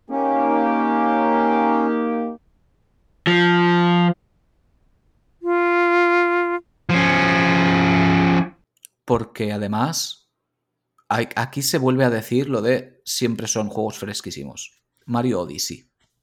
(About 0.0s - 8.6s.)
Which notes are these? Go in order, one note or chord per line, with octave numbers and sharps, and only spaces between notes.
A#3 C#4 D#4 G4
F3
F4
F3 C#4